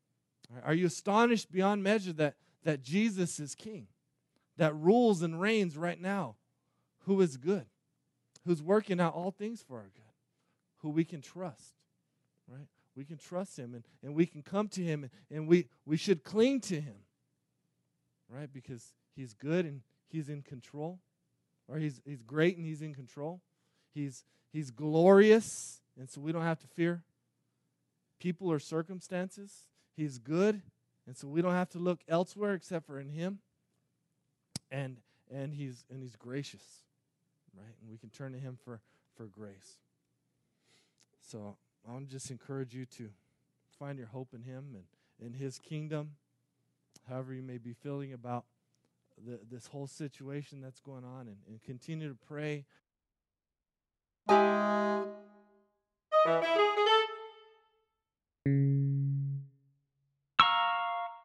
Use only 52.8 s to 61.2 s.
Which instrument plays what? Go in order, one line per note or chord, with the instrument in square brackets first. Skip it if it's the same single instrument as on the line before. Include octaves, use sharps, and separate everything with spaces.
[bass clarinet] G#3 [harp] E4 G4 D#5 [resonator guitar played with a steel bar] G#5
[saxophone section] D#5
E3
E4
G#4
G#4
A4
[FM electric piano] C#3
[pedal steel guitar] F5 A#5 C#6 E6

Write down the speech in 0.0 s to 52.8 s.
Are you astonished beyond measure that, that Jesus is king, that rules and reigns right now, who is good, who's working out all things for our good, who we can trust, right? We can trust him and, and we can come to him and, and we, we should cling to him, right? Because He's good and he's in control. Or he's, he's great and he's in control. He's, he's glorious, and so we don't have to fear people or circumstances. He's good, and so we don't have to look elsewhere except for in him. And and he's and he's gracious. Right? And we can turn to him for, for grace. So I want to just encourage you to find your hope in Him and in His kingdom, however you may be feeling about the, this whole situation that's going on, and, and continue to pray,